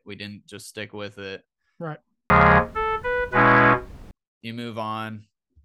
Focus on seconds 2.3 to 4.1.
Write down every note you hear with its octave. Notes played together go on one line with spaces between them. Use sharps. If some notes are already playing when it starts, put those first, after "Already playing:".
Already playing: D#2 C#3 F3 G#3 G#4
A4
B4
B2 G#3 C#4 E4 B4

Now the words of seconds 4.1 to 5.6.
You move on.